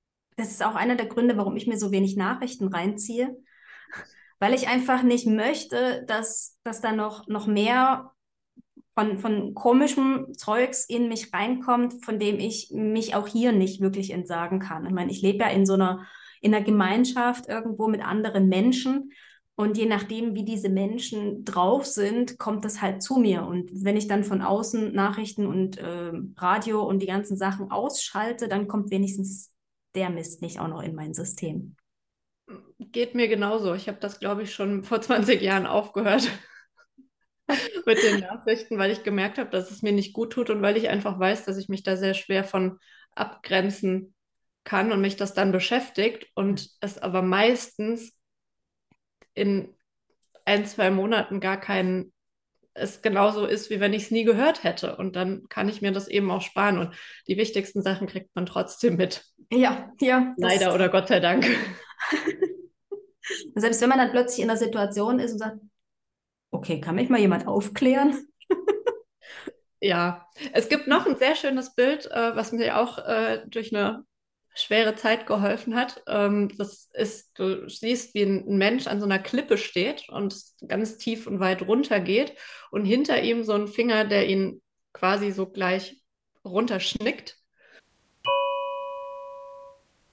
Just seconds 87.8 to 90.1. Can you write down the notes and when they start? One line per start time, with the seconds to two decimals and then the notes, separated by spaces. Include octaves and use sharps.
88.25 C#5 B5 C#6 D#7 F#7